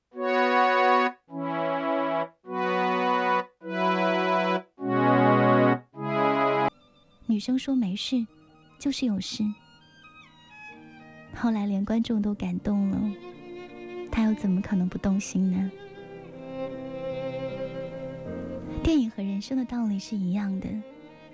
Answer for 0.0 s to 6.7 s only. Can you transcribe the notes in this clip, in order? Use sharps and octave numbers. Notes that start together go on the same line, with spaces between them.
B3 F#4 C#5
E3 C#4 E4
F#3 B3 F#4 B4
F#3 E4 B4
B2 G#3 C#4 F#4
C#3 G#3 E4 G#4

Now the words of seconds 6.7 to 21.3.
：“女生说没事，就是有事。”后来连观众都感动了，他又怎么可能不动心呢？电影和人生的道理是一样的。